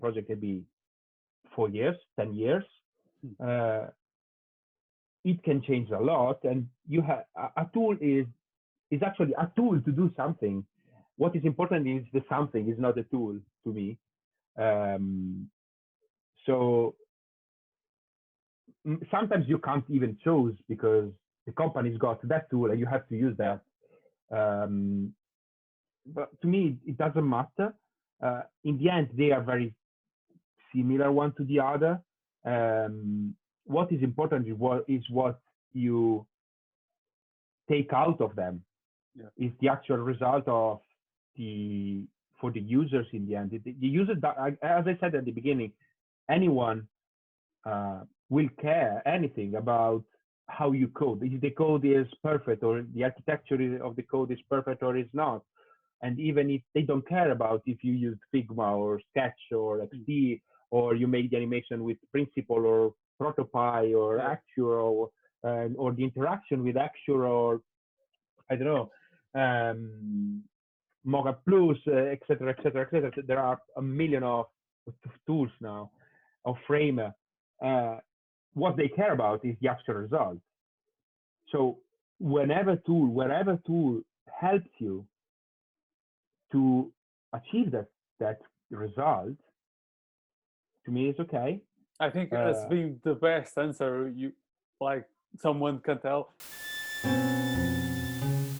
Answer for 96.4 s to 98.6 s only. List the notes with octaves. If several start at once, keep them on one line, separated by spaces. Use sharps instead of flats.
A6
B2 C4 C#4
F2
C#3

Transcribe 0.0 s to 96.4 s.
project can be four years, 10 years. Hmm. Uh, it can change a lot and you have a, a tool is is actually a tool to do something what is important is the something is not a tool to me um, so sometimes you can't even choose because the company's got that tool and you have to use that um, but to me it doesn't matter uh, in the end they are very similar one to the other um, what is important is what is what you take out of them yeah. is the actual result of the for the users in the end. The, the user, as I said at the beginning, anyone uh, will care anything about how you code. If the code is perfect or the architecture of the code is perfect or is not. And even if they don't care about if you use Figma or Sketch or XD or you make the animation with Principle or ProtoPie or Axure or, uh, or the interaction with Axure or I don't know, um, Mockplus, etc., etc., etc. There are a million of tools now of Framer. Uh, what they care about is the actual result. So whenever tool, wherever tool helps you to achieve that that result, to me it's okay. I think uh, it's been the best answer you like someone can tell